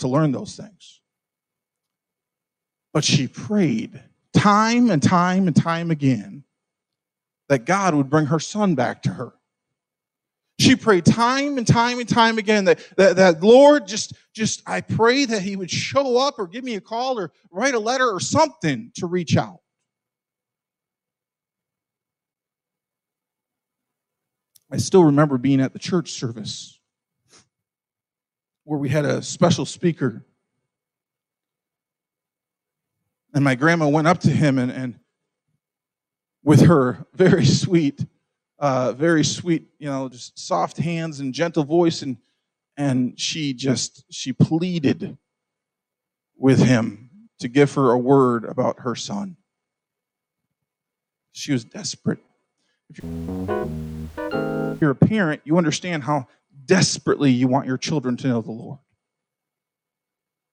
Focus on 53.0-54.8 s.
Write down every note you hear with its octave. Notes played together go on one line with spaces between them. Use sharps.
E2
F#2
G#3 F4 F#4 B4
D#2
D#4 B4 D5
D#3 A3 C4 G#4 F6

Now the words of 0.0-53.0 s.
to learn those things. But she prayed time and time and time again that God would bring her son back to her. She prayed time and time and time again that, that, that Lord, just, just, I pray that he would show up or give me a call or write a letter or something to reach out. I still remember being at the church service where we had a special speaker. And my grandma went up to him and, and with her very sweet, uh, very sweet, you know, just soft hands and gentle voice, and and she just she pleaded with him to give her a word about her son. She was desperate. If